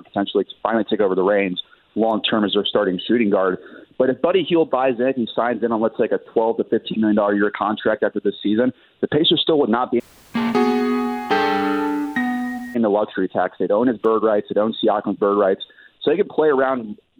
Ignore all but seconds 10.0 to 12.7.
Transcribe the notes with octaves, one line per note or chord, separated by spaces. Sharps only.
A#3 G#4
B3 F#4 G#4
D4 G#4 A4 G5 A5 G6
B3 A#6